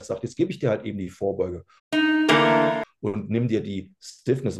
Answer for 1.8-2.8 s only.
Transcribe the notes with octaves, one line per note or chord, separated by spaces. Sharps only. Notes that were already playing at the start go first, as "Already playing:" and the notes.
D#4
D3 E3 A3 A#3 A#4